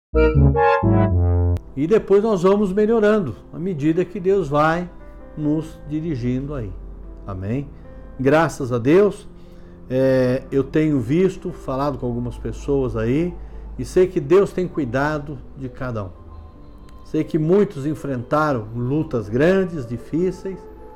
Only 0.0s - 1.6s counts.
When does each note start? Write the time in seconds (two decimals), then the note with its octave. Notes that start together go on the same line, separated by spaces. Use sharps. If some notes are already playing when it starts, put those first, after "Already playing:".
0.13 A#1 D#4 A#4 E6 F6 D7
0.34 D2 C#3
0.54 A#4 C#5 G#5 A5 C6
0.82 G#1 F#3 E4
1.10 F2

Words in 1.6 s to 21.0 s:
E depois nós vamos melhorando, à medida que Deus vai nos dirigindo aí. Amém? Graças a Deus, é, eu tenho visto, falado com algumas pessoas aí, e sei que Deus tem cuidado de cada um. Sei que muitos enfrentaram lutas grandes, difíceis,